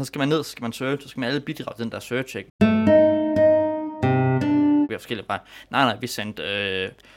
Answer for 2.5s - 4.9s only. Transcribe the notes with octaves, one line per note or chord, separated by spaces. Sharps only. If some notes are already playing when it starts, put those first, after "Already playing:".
A3
D#4
D#4
C3
D4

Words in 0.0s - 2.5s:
Så skal man ned, så skal man search, så skal man alle bidrage til den der search, ikke?